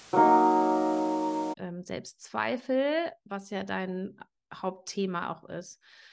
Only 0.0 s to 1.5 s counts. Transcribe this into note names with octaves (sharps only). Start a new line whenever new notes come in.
F#3 A#3 D#4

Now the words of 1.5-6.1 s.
ähm, Selbstzweifel, was ja dein Hauptthema auch ist.